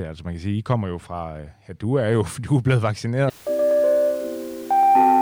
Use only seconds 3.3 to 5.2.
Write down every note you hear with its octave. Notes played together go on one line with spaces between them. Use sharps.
C4 E4 G4 D5
D5
D5
C5
B3 E4 G4
G5
G5
C4 F#4 A4 A5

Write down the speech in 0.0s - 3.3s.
Altså man kan sige, I kommer jo fra, øh, ja, du er jo du er blevet vaccineret.